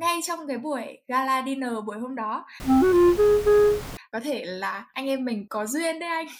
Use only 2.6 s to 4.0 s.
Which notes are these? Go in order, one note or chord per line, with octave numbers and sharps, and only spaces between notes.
C4
F#4
F4
G#4
G#4